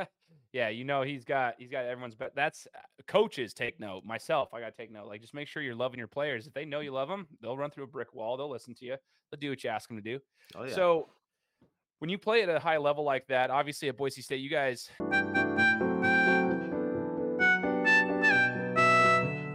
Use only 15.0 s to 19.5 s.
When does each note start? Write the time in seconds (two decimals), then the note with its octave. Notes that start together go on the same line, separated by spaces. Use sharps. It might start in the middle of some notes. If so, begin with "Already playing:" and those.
Already playing: G2 E3 A3 D4 F#4
15.12 G2 G5
15.35 E3 A3 D4 F#4 G5
15.57 A2 G5
15.80 F#3 C4 F#4 A4
16.03 A2 G5
16.26 F#3 C4 F#4 A4
16.49 E3
16.71 B3 D4 A4
16.95 E3
17.17 B3 D4 A4
17.40 F#3 F#5
17.63 B3 D4 G4
17.86 F#3 A5
18.09 B3 D4 G4
18.23 A5
18.32 B2 G5
18.54 F#3 B3
18.77 B2 E5
19.00 F#3 B3
19.23 D3